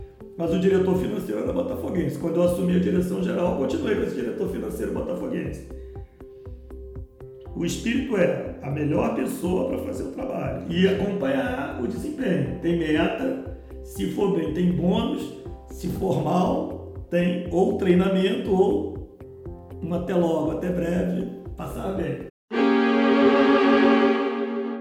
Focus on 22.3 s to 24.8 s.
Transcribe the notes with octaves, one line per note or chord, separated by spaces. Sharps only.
A#3 C#4 G4 G#4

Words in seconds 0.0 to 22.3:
mas o diretor financeiro era botafoguense. Quando eu assumi a direção geral, eu continuei com esse diretor financeiro botafoguense. O espírito é a melhor pessoa para fazer o trabalho e acompanhar o desempenho. Tem meta, se for bem, tem bônus, se for mal, tem ou treinamento ou um até logo, até breve, passar bem.